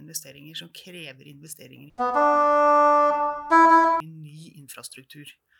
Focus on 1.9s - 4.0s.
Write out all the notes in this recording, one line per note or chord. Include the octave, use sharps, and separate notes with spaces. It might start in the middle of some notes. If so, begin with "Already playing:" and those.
B3
D4
E4
E4